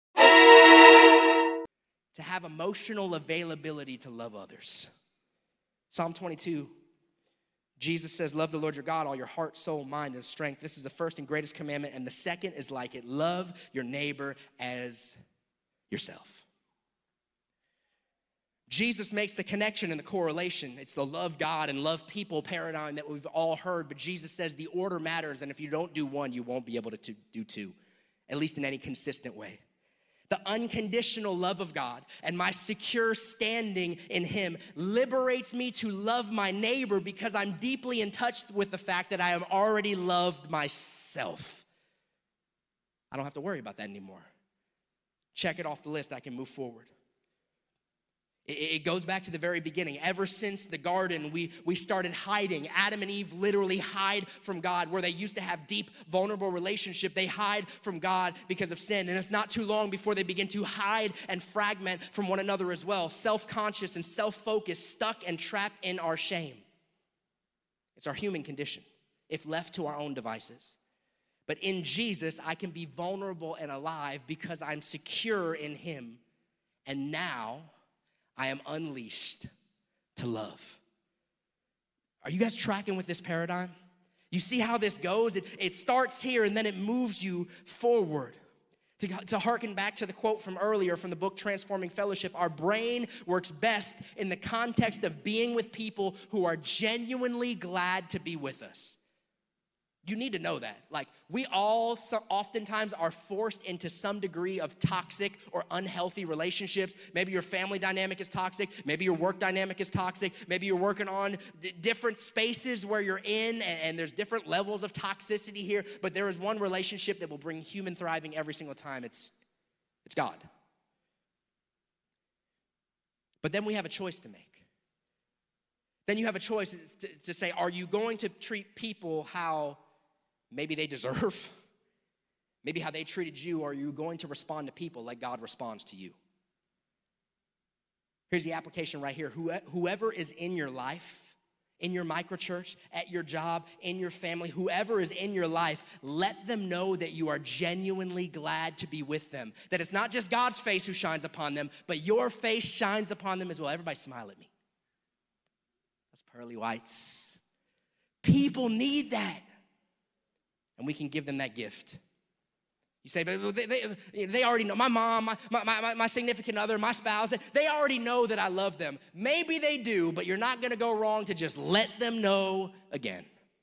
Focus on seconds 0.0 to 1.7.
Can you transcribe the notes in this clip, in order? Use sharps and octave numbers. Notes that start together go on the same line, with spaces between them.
E4 F#4 A#4 E5 A#5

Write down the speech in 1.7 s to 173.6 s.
to have emotional availability to love others. Psalm 22 Jesus says, Love the Lord your God, all your heart, soul, mind, and strength. This is the first and greatest commandment. And the second is like it love your neighbor as yourself. Jesus makes the connection and the correlation. It's the love God and love people paradigm that we've all heard, but Jesus says the order matters, and if you don't do one, you won't be able to do two, at least in any consistent way the unconditional love of God and my secure standing in Him liberates me to love my neighbor because I'm deeply in touch with the fact that I am already loved myself. I don't have to worry about that anymore. Check it off the list, I can move forward. It goes back to the very beginning. Ever since the garden, we, we started hiding. Adam and Eve literally hide from God. Where they used to have deep, vulnerable relationship, they hide from God because of sin. And it's not too long before they begin to hide and fragment from one another as well. Self conscious and self focused, stuck and trapped in our shame. It's our human condition if left to our own devices. But in Jesus, I can be vulnerable and alive because I'm secure in Him. And now, I am unleashed to love. Are you guys tracking with this paradigm? You see how this goes? It, it starts here and then it moves you forward. To, to harken back to the quote from earlier from the book Transforming Fellowship, our brain works best in the context of being with people who are genuinely glad to be with us. You need to know that. Like, we all so oftentimes are forced into some degree of toxic or unhealthy relationships. Maybe your family dynamic is toxic. Maybe your work dynamic is toxic. Maybe you're working on d- different spaces where you're in, and, and there's different levels of toxicity here. But there is one relationship that will bring human thriving every single time it's, it's God. But then we have a choice to make. Then you have a choice to, to say, are you going to treat people how maybe they deserve, maybe how they treated you, are you going to respond to people like God responds to you? Here's the application right here. Whoever is in your life, in your microchurch, at your job, in your family, whoever is in your life, let them know that you are genuinely glad to be with them. That it's not just God's face who shines upon them, but your face shines upon them as well. Everybody smile at me. That's pearly whites. People need that. And we can give them that gift. You say, but they, they, they, already know. My mom, my, my, my, my significant other, my spouse, they already know that I love them. Maybe they do, but you're not gonna go wrong to just let them know again.